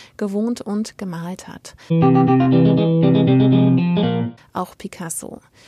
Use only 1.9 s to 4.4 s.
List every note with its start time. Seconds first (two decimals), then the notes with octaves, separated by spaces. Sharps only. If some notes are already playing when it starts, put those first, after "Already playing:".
Already playing: E3
2.02 C3 G4
2.15 G4
2.28 C3 G4
2.40 F4
2.52 E3 G3
2.65 G#3
2.77 E3 G#3
3.03 C3 G3
3.15 G#3
3.27 C3 G3
3.40 G#3
3.52 F3 G#3
3.78 F3
3.97 G#3
4.03 A#2 A#3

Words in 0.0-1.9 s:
gewohnt und gemalt hat.